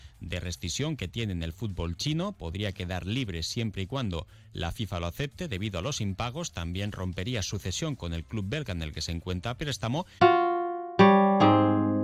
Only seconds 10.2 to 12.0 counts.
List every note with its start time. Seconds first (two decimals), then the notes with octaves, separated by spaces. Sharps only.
10.21 F4 F#4
10.99 G3 C#5
11.40 G#2 C4 G#4